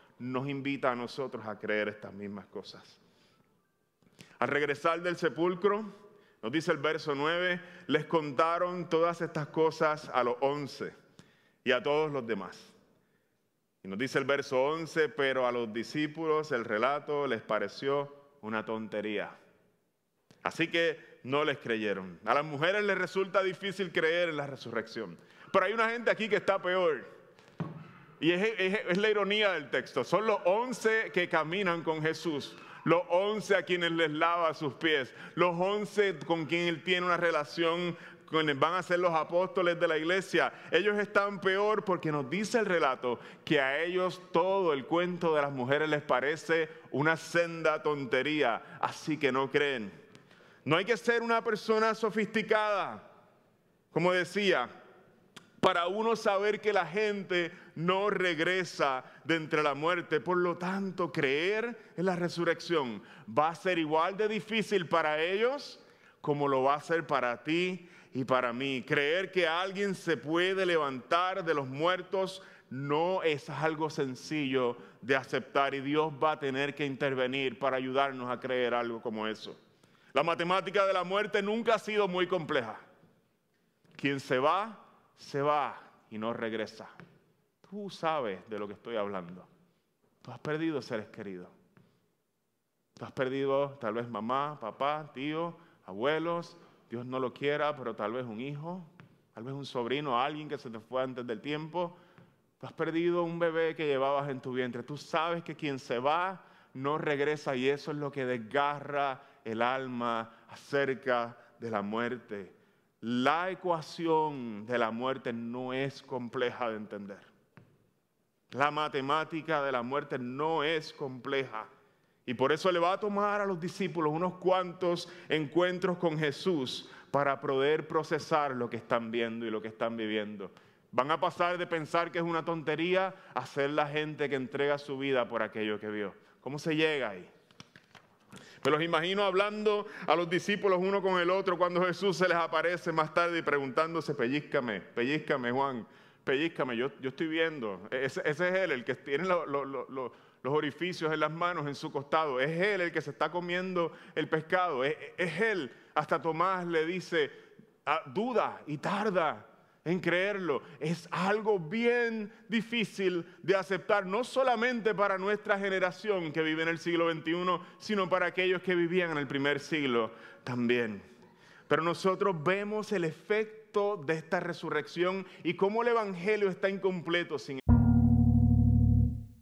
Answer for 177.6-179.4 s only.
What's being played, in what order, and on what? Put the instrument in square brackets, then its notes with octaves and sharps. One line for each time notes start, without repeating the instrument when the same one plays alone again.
[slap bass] D1 A#3 B3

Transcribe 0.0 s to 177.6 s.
nos invita a nosotros a creer estas mismas cosas. Al regresar del sepulcro, nos dice el verso 9, les contaron todas estas cosas a los once y a todos los demás. Y nos dice el verso 11, pero a los discípulos el relato les pareció una tontería. Así que no les creyeron. A las mujeres les resulta difícil creer en la resurrección. Pero hay una gente aquí que está peor. Y es, la ironía del texto. Son los once que caminan con Jesús. Los once a quienes les lava sus pies. Los once con quien él tiene una relación van a ser los apóstoles de la iglesia. Ellos están peor porque nos dice el relato que a ellos todo el cuento de las mujeres les parece una senda tontería, así que no creen. No hay que ser una persona sofisticada, como decía, para uno saber que la gente no regresa de entre la muerte. Por lo tanto, creer en la resurrección va a ser igual de difícil para ellos como lo va a ser para ti y para mí. Creer que alguien se puede levantar de los muertos no es algo sencillo de aceptar y Dios va a tener que intervenir para ayudarnos a creer algo como eso. La matemática de la muerte nunca ha sido muy compleja. Quien se va, se va y no regresa. Tú sabes de lo que estoy hablando. Tú has perdido seres queridos. Tú has perdido tal vez mamá, papá, tío, abuelos, Dios no lo quiera, pero tal vez un hijo, tal vez un sobrino, alguien que se te fue antes del tiempo. Tú has perdido un bebé que llevabas en tu vientre. Tú sabes que quien se va no regresa y eso es lo que desgarra el alma acerca de la muerte. La ecuación de la muerte no es compleja de entender. La matemática de la muerte no es compleja. Y por eso le va a tomar a los discípulos unos cuantos encuentros con Jesús para poder procesar lo que están viendo y lo que están viviendo. Van a pasar de pensar que es una tontería a ser la gente que entrega su vida por aquello que vio. ¿Cómo se llega ahí? Me los imagino hablando a los discípulos uno con el otro cuando Jesús se les aparece más tarde y preguntándose, pellizcame, pellizcame Juan, pellizcame, yo, yo estoy viendo. Ese, es él, el que tiene los los orificios en las manos, en su costado. Es Él el que se está comiendo el pescado. Es, Él. Hasta Tomás le dice, ah, duda y tarda en creerlo. Es algo bien difícil de aceptar, no solamente para nuestra generación que vive en el siglo XXI, sino para aquellos que vivían en el primer siglo también. Pero nosotros vemos el efecto de esta resurrección y cómo el Evangelio está incompleto sin